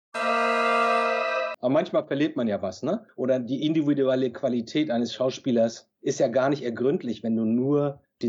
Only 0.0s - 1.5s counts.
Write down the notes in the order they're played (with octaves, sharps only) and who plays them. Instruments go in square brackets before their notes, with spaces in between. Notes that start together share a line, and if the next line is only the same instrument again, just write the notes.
[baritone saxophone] A#3 [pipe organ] C5 [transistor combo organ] D#5 E5 B5 [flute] D6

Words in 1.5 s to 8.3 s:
Aber manchmal verliert man ja was, ne? Oder die individuelle Qualität eines Schauspielers ist ja gar nicht ergründlich, wenn du nur die